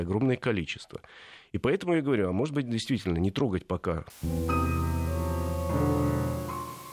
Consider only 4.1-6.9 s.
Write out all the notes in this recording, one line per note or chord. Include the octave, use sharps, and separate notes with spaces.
E2 E3 C4
F2 C3 D#6 D#7
F3 C#5
E1 D3
C6 C#6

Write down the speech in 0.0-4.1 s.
огромное количество. И поэтому я говорю, а может быть, действительно не трогать пока